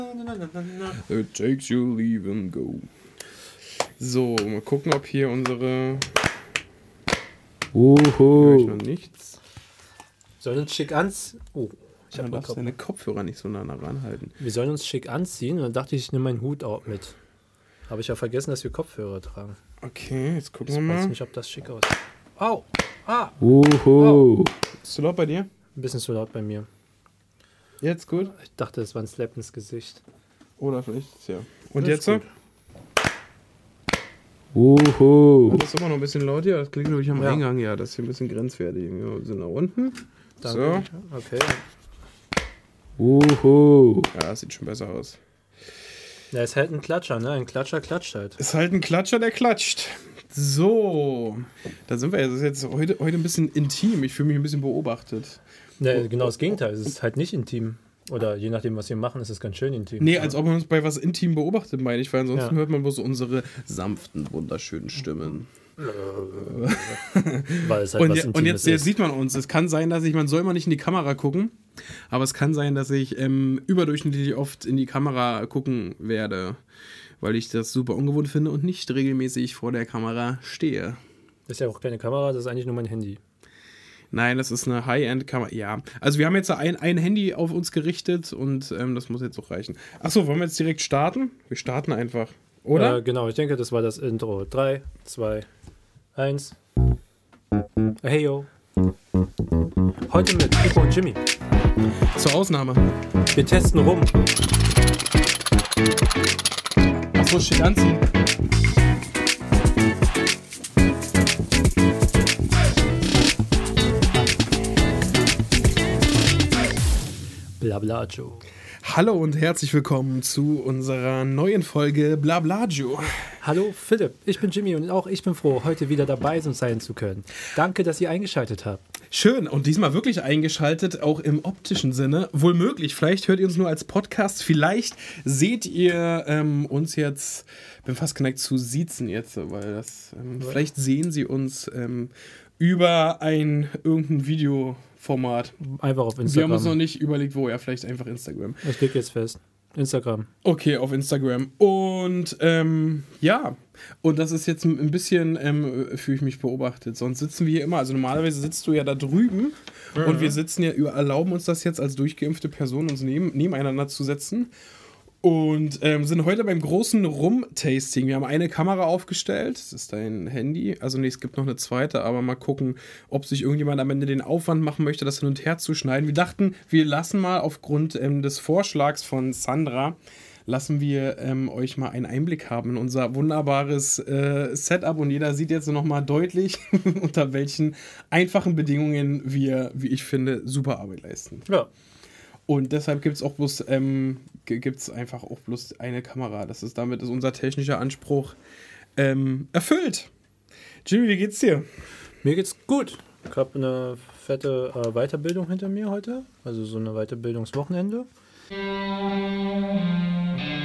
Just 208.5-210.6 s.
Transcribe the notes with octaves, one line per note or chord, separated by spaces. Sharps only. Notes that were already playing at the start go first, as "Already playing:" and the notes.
Already playing: G3
G3
F3
C3
D3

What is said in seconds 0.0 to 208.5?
It takes you leave and go. So, mal gucken, ob hier unsere. Hier höre ich noch nichts. Sollen uns schick anziehen. Oh, ich habe darfst deine Kopfhörer nicht so nah ranhalten. Wir sollen uns schick anziehen und dann dachte ich, ich nehme meinen Hut auch mit. Habe ich ja vergessen, dass wir Kopfhörer tragen. Okay, jetzt gucken Ich wir weiß mal. nicht, ob das schick aussieht. Au! Ah! Uhu. Ist zu laut bei dir? Ein bisschen zu laut bei mir. Jetzt gut? Ich dachte, es war ein Slap ins Gesicht. Oder vielleicht, ja. Und Das jetzt? gut. Uhu. Das ist immer noch ein bisschen laut hier. Das klingt, glaube ich, am Ja. Eingang. Ja, das ist hier ein bisschen grenzwertig. Wir sind nach unten. Danke. Okay. Uhu. Ja, das sieht schon besser aus. Ja, ist halt ein Klatscher, ne? Ein Klatscher klatscht halt. Ist halt ein Klatscher, der klatscht. So, da sind wir jetzt. Das ist jetzt heute, heute ein bisschen intim. Ich fühle mich ein bisschen beobachtet. Ja, genau das Gegenteil. Es ist halt nicht intim. Oder je nachdem, was wir machen, ist es ganz schön intim. Nee, als ob man uns bei was intim beobachtet, meine ich, weil ansonsten Ja. hört man bloß unsere sanften, wunderschönen Stimmen. Weil es halt Und, was je- und Intimes jetzt, jetzt sieht man uns. Es kann sein, dass ich, man soll immer nicht in die Kamera gucken, aber es kann sein, dass ich ähm, überdurchschnittlich oft in die Kamera gucken werde, weil ich das super ungewohnt finde und nicht regelmäßig vor der Kamera stehe. Das ist ja auch keine Kamera, das ist eigentlich nur mein Handy. Nein, das ist eine High-End-Kamera. Ja, also wir haben jetzt ein, ein Handy auf uns gerichtet und ähm, das muss jetzt auch reichen. Achso, wollen wir jetzt direkt starten? Wir starten einfach, oder? Äh, genau, ich denke, das war das Intro. 3, 2, 1. Hey yo. Heute mit Pipo und Jimmy. Zur Ausnahme. Wir testen rum. Achso, schick anziehen. Blabla Joe. Hallo und herzlich willkommen zu unserer neuen Folge Blablagio. Hallo Philipp, ich bin Jimmy und auch ich bin froh, heute wieder dabei sein zu können. Danke, dass ihr eingeschaltet habt. Schön und diesmal wirklich eingeschaltet, auch im optischen Sinne. Wohl möglich, vielleicht hört ihr uns nur als Podcast, vielleicht seht ihr ähm, uns jetzt, bin fast geneigt zu siezen jetzt, weil das, ähm, vielleicht sehen sie uns ähm, über ein irgendein Videoformat. Einfach auf Wir haben uns noch Instagram. nicht überlegt, wo, ja, vielleicht einfach Instagram. Ich leg jetzt fest. Instagram. Okay, auf Instagram. Und ähm, ja, und das ist jetzt ein bisschen, ähm, fühle ich mich beobachtet. Sonst sitzen wir hier immer, also normalerweise sitzt du ja da drüben und wir sitzen ja, erlauben uns das jetzt als durchgeimpfte Person, uns neben, nebeneinander zu setzen. Und ähm, sind heute beim großen Rum-Tasting. Wir haben eine Kamera aufgestellt. Das ist dein Handy. Also, nee, es gibt noch eine zweite, aber mal gucken, ob sich irgendjemand am Ende den Aufwand machen möchte, das hin und her zu schneiden. Wir dachten, wir lassen mal aufgrund ähm, des Vorschlags von Sandra, lassen wir ähm, euch mal einen Einblick haben in unser wunderbares äh, Setup. Und jeder sieht jetzt noch mal deutlich, unter welchen einfachen Bedingungen wir, wie ich finde, super Arbeit leisten. Ja. Und deshalb gibt es auch bloß, ähm, gibt es einfach auch bloß eine Kamera. Das ist damit ist unser technischer Anspruch ähm, erfüllt. Jimmy, wie geht's dir? Mir geht's gut. Ich habe eine fette äh, Weiterbildung hinter mir heute. Also so eine Weiterbildungswochenende.